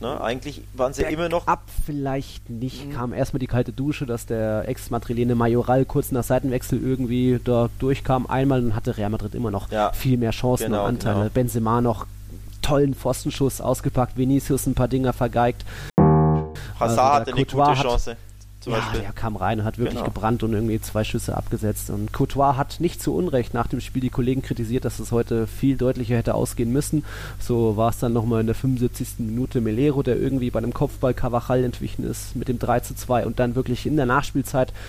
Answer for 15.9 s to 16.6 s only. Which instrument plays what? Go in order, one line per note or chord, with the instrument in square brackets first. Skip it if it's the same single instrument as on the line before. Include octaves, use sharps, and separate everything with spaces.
[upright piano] D#2